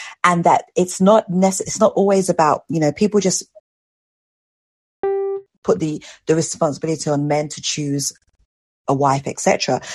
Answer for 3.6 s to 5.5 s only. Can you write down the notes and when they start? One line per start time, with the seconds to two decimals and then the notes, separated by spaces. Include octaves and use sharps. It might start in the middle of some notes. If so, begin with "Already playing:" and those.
5.03 G4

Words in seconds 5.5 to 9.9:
put the, the responsibility on men to choose a wife, etc.